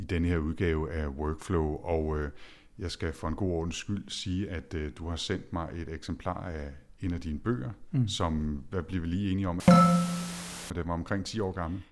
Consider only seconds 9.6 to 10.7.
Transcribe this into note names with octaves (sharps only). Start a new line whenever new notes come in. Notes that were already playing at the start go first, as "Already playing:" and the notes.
F3 E6